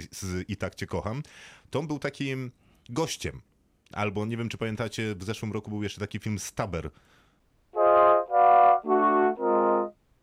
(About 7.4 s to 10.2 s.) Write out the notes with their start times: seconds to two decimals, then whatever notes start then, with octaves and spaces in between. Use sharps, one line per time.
7.75 F4 G#4 C5 D#5
8.30 F#4 B4 D5 F5
8.85 A3 D4 F#4
9.39 G#3 C4 F4 A#4 D#5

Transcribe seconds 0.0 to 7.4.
z I tak cię kocham, to on był takim gościem. Albo nie wiem, czy pamiętacie, w zeszłym roku był jeszcze taki film Stabber.